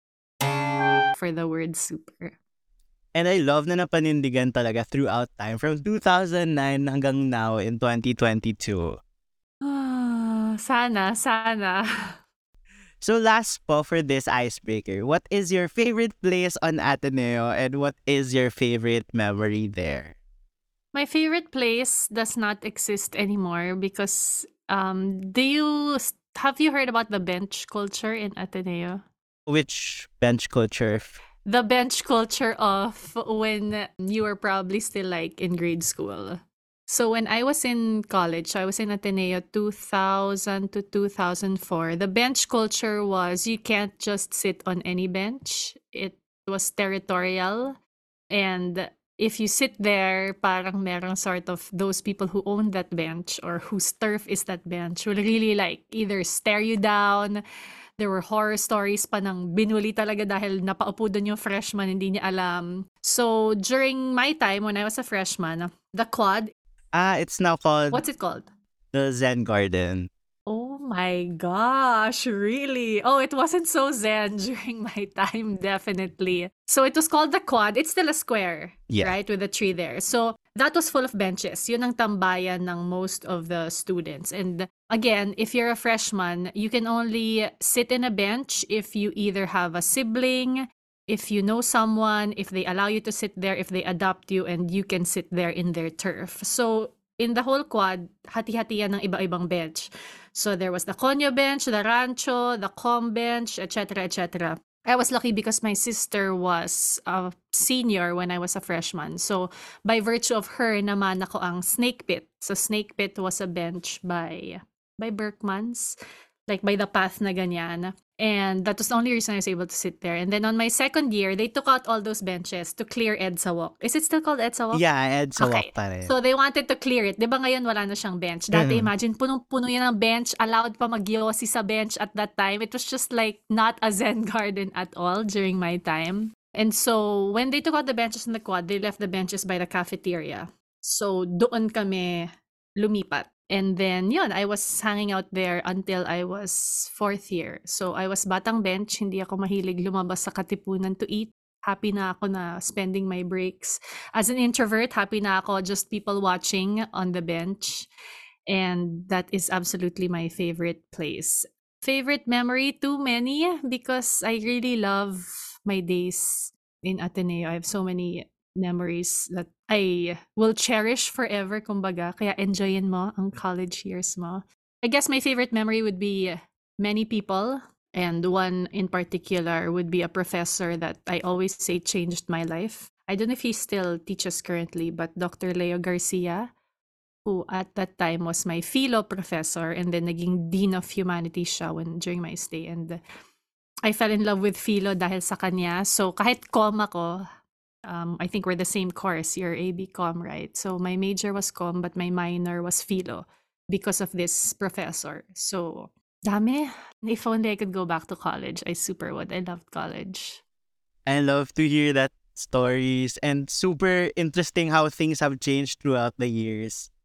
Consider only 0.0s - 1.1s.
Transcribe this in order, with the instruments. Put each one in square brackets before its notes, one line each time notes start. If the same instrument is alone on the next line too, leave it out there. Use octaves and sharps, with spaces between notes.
[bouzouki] C#3 C#4 D4
[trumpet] G5